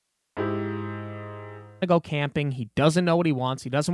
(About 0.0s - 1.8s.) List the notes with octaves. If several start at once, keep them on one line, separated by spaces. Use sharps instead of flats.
G#2 E4 G4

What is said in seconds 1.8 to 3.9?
to go camping. He doesn't know what he wants. He doesn't